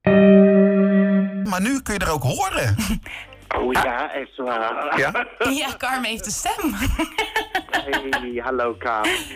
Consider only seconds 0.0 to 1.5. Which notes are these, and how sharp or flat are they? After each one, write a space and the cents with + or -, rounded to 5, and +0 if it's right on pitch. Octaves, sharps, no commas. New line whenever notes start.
G3 -5 D#5 +0